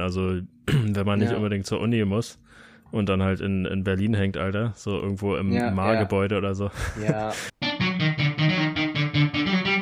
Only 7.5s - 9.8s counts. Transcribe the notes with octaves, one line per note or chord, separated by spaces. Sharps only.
D4
F#3
D#3
D3
D#3
F#3
D#3
D#3
D3
D3
D3
G3
F#3
G3